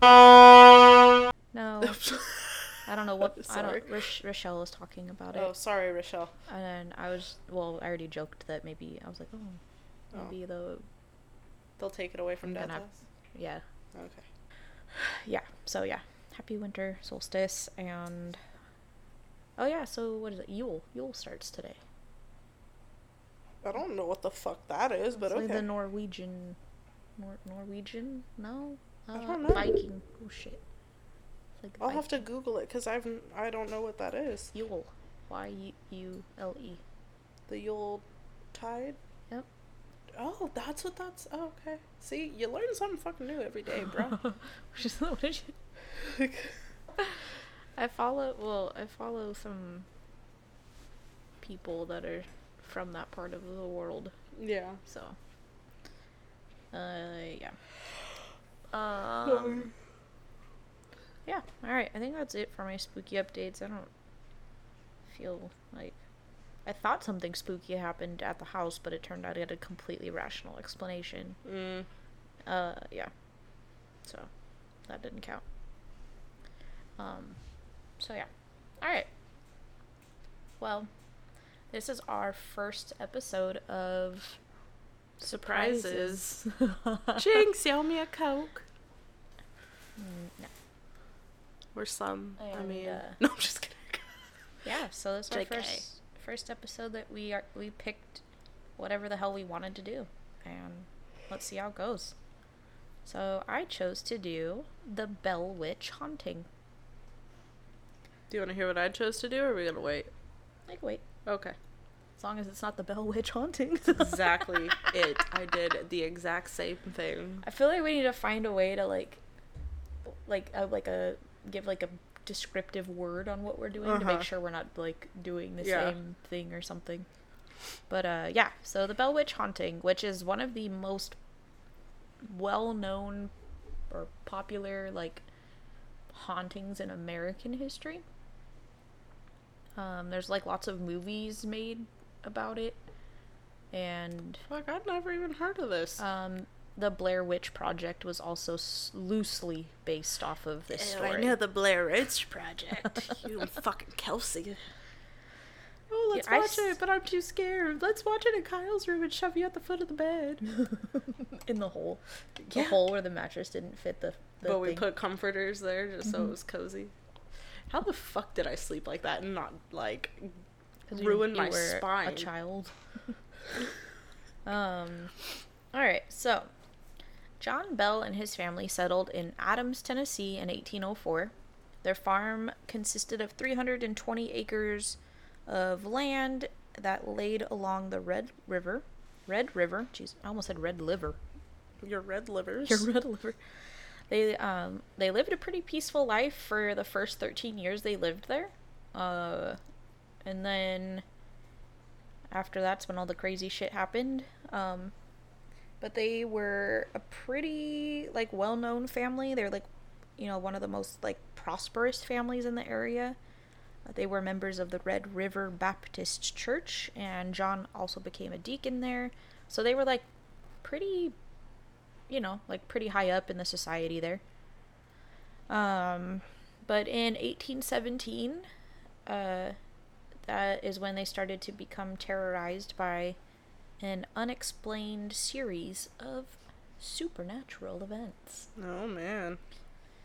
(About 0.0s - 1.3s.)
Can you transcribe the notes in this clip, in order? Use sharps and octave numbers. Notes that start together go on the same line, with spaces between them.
B3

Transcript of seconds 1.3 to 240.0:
No, I don't know what I don't. Roch- Rochelle was talking about it. Oh, sorry, Rochelle. and I was well. I already joked that maybe I was like, oh, Oh. maybe the They'll take it away from Dad's gonna- house. yeah, Okay. yeah so yeah happy winter solstice and oh yeah so what is it yule yule starts today I don't know what the fuck that is, but It's like okay. the norwegian Nor- norwegian no uh, I don't know. viking oh shit it's like I'll have to Google it because I've I don't know what that is. yule y-u-l-e The Yule Tide. yep Oh, that's what that's. Oh, okay. See, you learn something fucking new every day, bro. Which is- what did you I follow well, I follow some people that are from that part of the world. yeah. So uh yeah. Um Yeah, alright. I think that's it for my spooky updates. I don't feel like I thought something spooky happened at the house, but it turned out it had a completely rational explanation. Mm. Uh, yeah. So that didn't count. Um, so yeah. All right. Well, this is our first episode of Surprises. Jinx, yell me a Coke. Mm, no. Or some. I mean. uh, no, I'm just kidding. Yeah. So this is our first first episode that we are we picked whatever the hell we wanted to do, and let's see how it goes. So I chose to do the Bell Witch haunting. Do you want to hear what I chose to do, or are we gonna wait? Like, wait, Okay. as long as it's not the Bell Witch haunting. Exactly it. I did the exact same thing. I feel like we need to find a way to like, like a, like a give like a descriptive word on what we're doing to Uh-huh. make sure we're not like doing the Yeah. same thing or something. But uh, yeah. So the Bell Witch haunting, which is one of the most well-known or popular like hauntings in American history. Um, there's like lots of movies made about it, and Fuck, I'd never even heard of this. um, the Blair Witch Project was also s- loosely based off of this Ew, story. I know the Blair Witch Project. you fucking Kelsey. Oh, let's Yeah, watch s- it, but I'm too scared. Let's watch it in Kyle's room and shove you at the foot of the bed. in the hole, the Yeah. hole where the mattress didn't fit the. the but we put comforters there just so it was cozy. How the fuck did I sleep like that and not like 'Cause you- ruin you my spine? A child. um, all right. So, John Bell and his family settled in Adams, Tennessee, in 1804. Their farm consisted of 320 acres of land that laid along the Red River. Red River. Jeez, I almost said Red Liver. Your red livers. Your red liver. They um they lived a pretty peaceful life for the first 13 years they lived there. Uh and then after that's when all the crazy shit happened. Um but they were a pretty like well-known family. They're like you know one of the most like prosperous families in the area. Uh, They were members of the Red River Baptist Church and John also became a deacon there. So they were like pretty you know, like pretty high up in the society there. Um, but in 1817, uh, that is when they started to become terrorized by an unexplained series of supernatural events. Oh man.